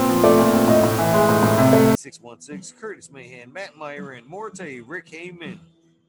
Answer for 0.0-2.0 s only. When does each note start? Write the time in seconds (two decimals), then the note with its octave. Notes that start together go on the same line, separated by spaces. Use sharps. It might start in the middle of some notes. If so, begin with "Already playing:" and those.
Already playing: A#2 B3 C4
0.08 F3
0.24 A3 D5
0.39 A#2
0.53 C4
0.68 A2 D#5
0.83 A2
0.99 E3
1.13 G#3
1.29 A2
1.43 A2
1.58 C3
1.73 A3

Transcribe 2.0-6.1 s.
616, Curtis Mahan, Matt Myron, Morte, Rick Heyman,